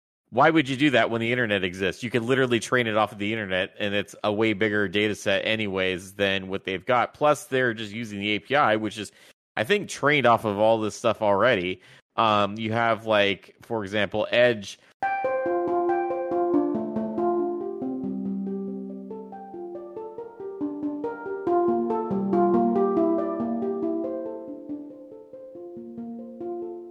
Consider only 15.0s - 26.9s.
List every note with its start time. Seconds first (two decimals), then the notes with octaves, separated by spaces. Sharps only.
15.03 G5
15.24 C5
15.46 F4
15.68 F4
15.89 G5
16.10 C5
16.31 F4
16.54 D4
16.75 A3
16.96 A3
17.18 F4
17.39 D4
17.61 G4
17.82 C4
18.04 G3
18.25 G3
18.47 G4
18.68 C4
18.90 D5
19.11 A4
19.32 G5
19.54 F4
19.75 D5
19.97 A4
20.18 A#4
20.40 G4
20.61 D4
20.83 D4
21.04 A#4
21.26 G4
21.47 F4
21.68 A#3
21.90 A4
22.11 G3
22.33 F4
22.54 A#3
22.76 G4
22.97 E4
23.18 D5
23.40 A#3
23.62 G4
23.83 E4
24.04 C5
24.26 A4
24.48 D4
24.69 D4
24.90 C5
25.12 A4
25.33 C5
25.55 F4
25.77 A#3
25.98 A#3
26.19 C5
26.41 F4
26.62 A4